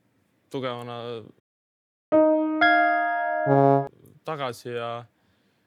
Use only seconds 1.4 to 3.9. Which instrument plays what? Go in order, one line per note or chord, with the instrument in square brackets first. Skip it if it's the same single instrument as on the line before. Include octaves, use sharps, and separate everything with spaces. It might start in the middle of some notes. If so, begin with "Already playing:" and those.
[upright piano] D#4
[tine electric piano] F5 G#6
[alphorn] C#3